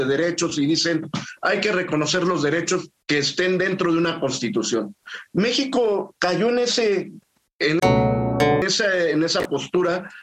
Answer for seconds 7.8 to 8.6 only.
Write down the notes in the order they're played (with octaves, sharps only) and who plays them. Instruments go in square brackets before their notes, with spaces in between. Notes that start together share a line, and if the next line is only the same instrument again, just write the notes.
[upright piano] C#2 B2 A3 [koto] F#3
[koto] D3